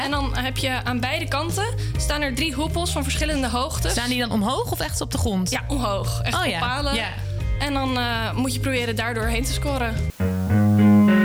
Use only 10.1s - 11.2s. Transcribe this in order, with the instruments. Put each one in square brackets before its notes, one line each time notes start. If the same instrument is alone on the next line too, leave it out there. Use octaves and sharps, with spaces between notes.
[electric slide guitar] F#2
G#2
G#3
F#3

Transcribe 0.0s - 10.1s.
En dan heb je aan beide kanten staan er drie hoepels van verschillende hoogtes. Staan die dan omhoog of echt op de grond? Ja, omhoog. Echt Oh op ja, palen. ja. En dan eh, moet je proberen daardoor heen te scoren.